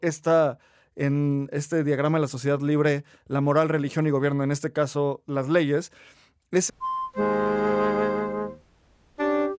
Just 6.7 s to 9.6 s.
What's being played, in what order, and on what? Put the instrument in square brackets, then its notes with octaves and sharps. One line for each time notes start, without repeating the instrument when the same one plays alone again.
[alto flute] C6
[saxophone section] D#2 C5 [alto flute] G#3
[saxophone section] C#4 D4 [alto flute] G4